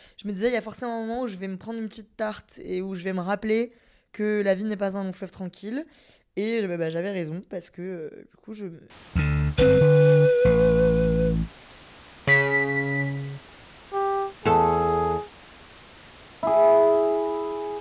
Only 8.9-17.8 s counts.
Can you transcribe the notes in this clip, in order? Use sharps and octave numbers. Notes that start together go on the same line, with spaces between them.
D2 D3
G1 F#2 C4 B4
D3
A1
C#3 B6
G4
E2 G#4 A4
E4 G#4